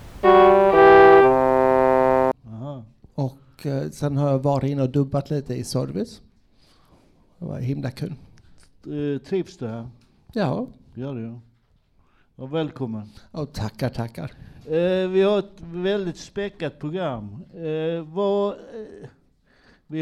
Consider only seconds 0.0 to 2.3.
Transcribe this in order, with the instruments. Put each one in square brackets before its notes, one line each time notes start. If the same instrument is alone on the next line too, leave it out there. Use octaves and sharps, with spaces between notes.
[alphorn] G3 [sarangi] F#4
[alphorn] E3 [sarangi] G4
[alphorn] C3